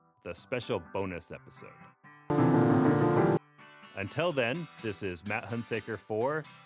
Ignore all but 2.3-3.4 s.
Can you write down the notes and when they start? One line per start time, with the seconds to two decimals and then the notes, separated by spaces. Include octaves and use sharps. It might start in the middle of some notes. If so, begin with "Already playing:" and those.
Already playing: D3 F3
2.38 C3 E3
2.54 A#2 D3
2.69 A2 C3
2.85 A#2 D3
3.01 D3 F3
3.16 E3 G3